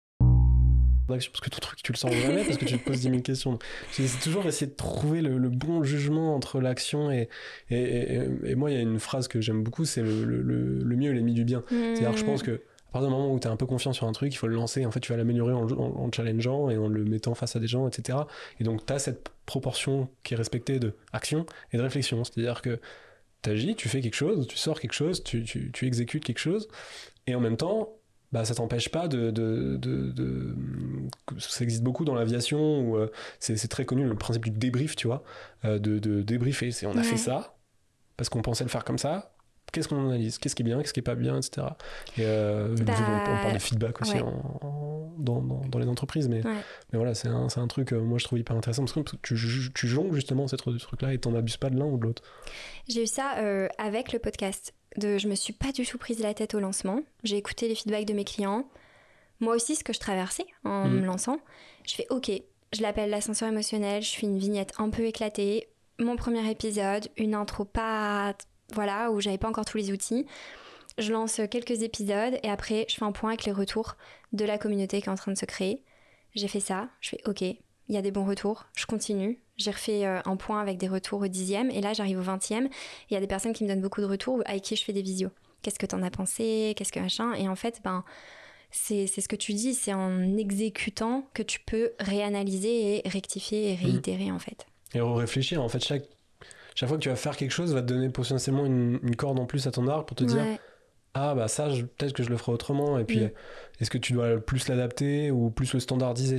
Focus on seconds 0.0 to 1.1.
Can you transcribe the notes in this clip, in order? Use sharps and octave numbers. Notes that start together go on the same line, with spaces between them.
B1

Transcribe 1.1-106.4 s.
d'action parce que ton truc tu le sens jamais parce que tu te poses 10 000 questions. C'est toujours essayer de trouver le, le bon jugement entre l'action et, et, et, et moi il y a une phrase que j'aime beaucoup c'est le, le, le, mieux est l'ennemi du bien. C'est-à-dire que je pense que partir du moment où tu es un peu confiant sur un truc, il faut le lancer. En fait, tu vas l'améliorer en, en, en challengeant et en le mettant face à des gens, etc. Et donc, tu as cette proportion qui est respectée de action et de réflexion. C'est-à-dire que tu agis, tu fais quelque chose, tu sors quelque chose, tu, tu, tu exécutes quelque chose, et en même temps, bah, ça t'empêche pas de, de, de, de- Ça existe beaucoup dans l'aviation, où euh, c'est très connu le principe du débrief, tu vois, euh, de, de débriefer. C'est on a Ouais. fait ça, parce qu'on pensait le faire comme ça. Qu'est-ce qu'on analyse Qu'est-ce qui est bien Qu'est-ce qui est pas bien Etc. Et euh, Bah, on, parle de feedback aussi ouais. en- en- dans, dans, dans les entreprises, mais, Ouais. mais voilà, c'est un, un truc, euh, moi je trouve hyper intéressant parce que tu, tu jongles justement ces tru- trucs-là et t'en abuses pas de l'un ou de l'autre. J'ai eu ça euh, avec le podcast. De, je me suis pas du tout prise la tête au lancement. J'ai écouté les feedbacks de mes clients. Moi aussi, ce que je traversais en Mhm. me lançant. Je fais OK, je l'appelle l'ascenseur émotionnel. Je fais une vignette un peu éclatée. Mon premier épisode, une intro pas. Voilà, où j'avais pas encore tous les outils. Je lance quelques épisodes et après, je fais un point avec les retours de la communauté qui est en train de se créer. J'ai fait ça. Je fais OK, il y a des bons retours. Je continue. J'ai refait euh, un point avec des retours au dixième et là, j'arrive au vingtième. Il y a des personnes qui me donnent beaucoup de retours avec qui je fais des visios. Qu'est-ce que t'en as pensé? Qu'est-ce que machin? Et en fait, ben, c'est c'est ce que tu dis, c'est en exécutant que tu peux réanalyser et rectifier et réitérer en fait. Et réfléchir, en fait, chaque, chaque fois que tu vas faire quelque chose va te donner potentiellement une, corde en plus à ton arc pour te dire. Ah bah ça je- peut-être que je le ferai autrement et puis Mm. euh, est-ce que tu dois plus l'adapter ou plus le standardiser?